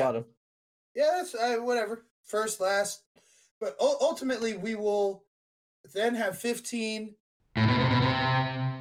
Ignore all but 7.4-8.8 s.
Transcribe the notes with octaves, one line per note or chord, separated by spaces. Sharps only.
A2
B2
C3
B2
C3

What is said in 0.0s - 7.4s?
bottom. yeah, that's uh, whatever. First, last, but u- ultimately we will then have 15,